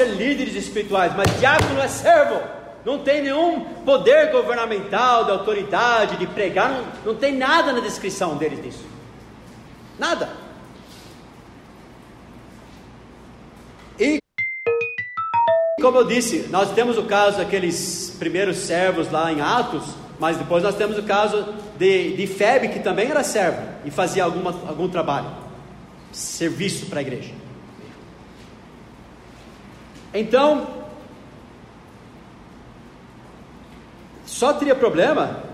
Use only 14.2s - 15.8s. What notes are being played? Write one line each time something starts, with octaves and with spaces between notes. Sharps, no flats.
C7
A#4
D#7
B6
E6
A#5
E5